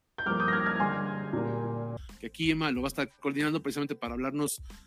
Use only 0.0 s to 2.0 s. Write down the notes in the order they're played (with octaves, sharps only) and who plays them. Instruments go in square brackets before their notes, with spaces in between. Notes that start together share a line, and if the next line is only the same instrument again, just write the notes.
[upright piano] G6
G2 F3 A#3 D6 F6
D#6 G6
A#6
F6 G#6
F6 G#6
G2 D3 G#3 G#5 C6
A#2 G3 A#3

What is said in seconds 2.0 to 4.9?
Que aquí Emma lo va a estar coordinando precisamente para hablarnos